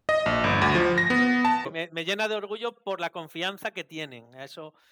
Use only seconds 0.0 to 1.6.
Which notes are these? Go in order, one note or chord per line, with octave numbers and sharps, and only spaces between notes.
D#5
A#1
G1
D2
F3
A#6
B3
A5